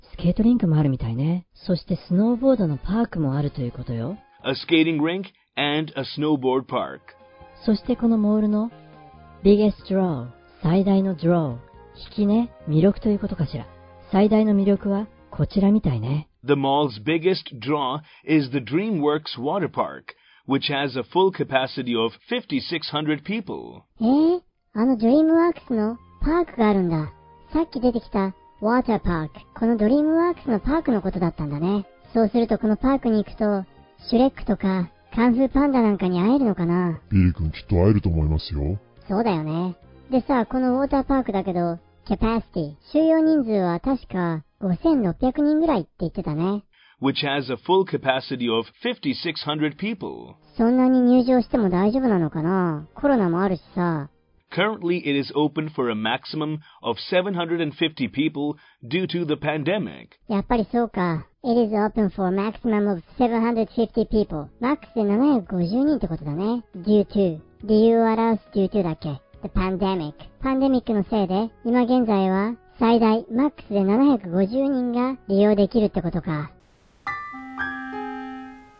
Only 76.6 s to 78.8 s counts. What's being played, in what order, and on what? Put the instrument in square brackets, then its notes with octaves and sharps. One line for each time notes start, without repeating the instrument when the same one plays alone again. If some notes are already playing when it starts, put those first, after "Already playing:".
[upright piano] D6 A6 B6
[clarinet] C4
[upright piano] D6 G6 G#6
G#4